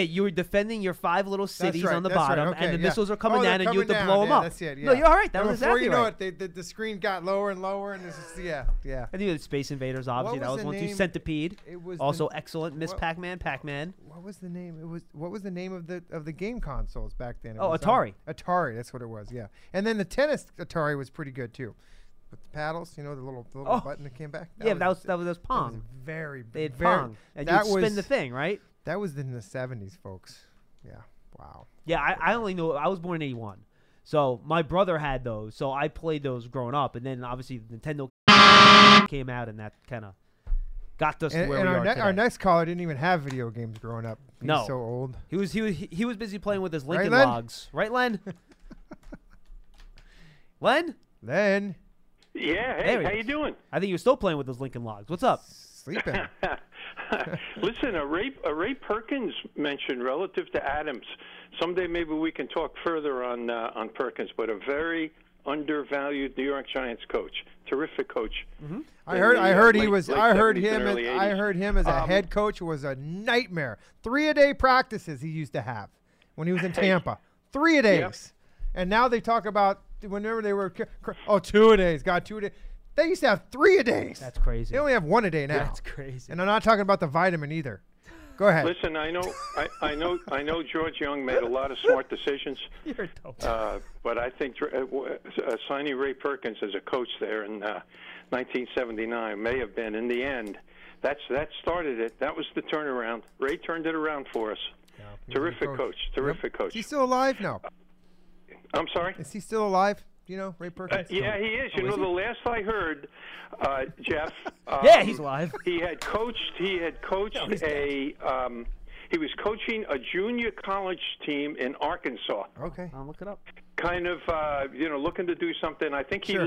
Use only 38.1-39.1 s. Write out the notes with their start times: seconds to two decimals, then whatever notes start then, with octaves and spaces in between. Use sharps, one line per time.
38.28 G3 G#3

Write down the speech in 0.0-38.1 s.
You were defending your five little cities right, on the that's right, bottom, okay, and the yeah. missiles are coming Oh, down, and you have to coming blow down, them yeah, up. That's it. No, you're all right. That And was before exactly you know right. it, they, the, the screen got lower and lower, and this is yeah, yeah. I think it was Space Invaders. Obviously, that was one too. Centipede. It was also the, excellent. Miss what- Pac-Man, Pac-Man. What was the name? It was what was the name of the of the game consoles back then? It Oh, was, um, Atari. Atari. That's what it was. Yeah. And then the tennis Atari was pretty good too, with the paddles. You know, the little the little Oh. button that came back. yeah, that was that was, that was that was Pong. very They had very, Pong, and that you'd spin was the thing, right? that was in the seventies, folks. Yeah. Wow. Yeah, I, I only know I was born in '81, so my brother had those, so I played those growing up, and then obviously Nintendo